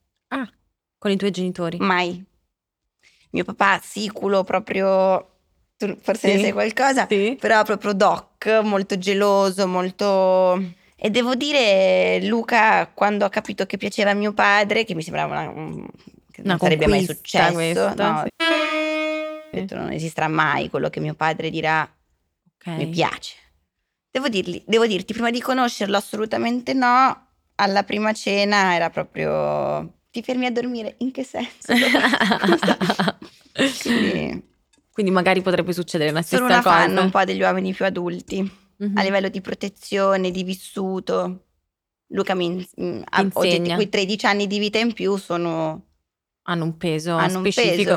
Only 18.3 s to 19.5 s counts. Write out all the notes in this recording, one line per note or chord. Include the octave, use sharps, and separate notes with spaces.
E4
D#4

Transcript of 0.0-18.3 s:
Ah, con i tuoi genitori. mai. Mio papà siculo proprio tu forse Sì. ne sai qualcosa, Sì. però proprio doc, molto geloso, molto... E devo dire, Luca, quando ha capito che piaceva a mio padre, che mi sembrava una, un- che Una non sarebbe mai successo, questa, no, ho sì.